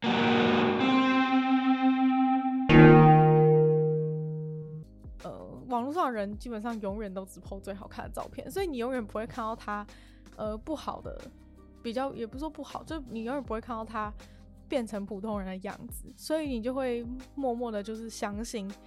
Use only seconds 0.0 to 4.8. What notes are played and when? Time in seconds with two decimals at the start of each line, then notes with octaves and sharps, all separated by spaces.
0.04 A#3 F#4 G4
0.80 C4
2.69 D#3 A#3 D#4 F4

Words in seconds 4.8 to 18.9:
呃，网络上的人基本上永远都只 po 最好看的照片，所以你永远不会看到他 呃不好的，比较也不是说不好，就你永远不会看到他变成普通人的样子，所以你就会默默的，就是相信，